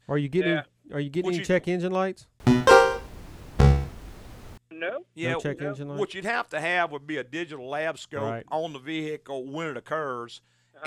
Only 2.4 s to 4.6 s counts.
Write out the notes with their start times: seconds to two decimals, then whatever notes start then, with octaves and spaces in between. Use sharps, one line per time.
2.47 B2
2.67 G4 A#4 C5
3.59 C#2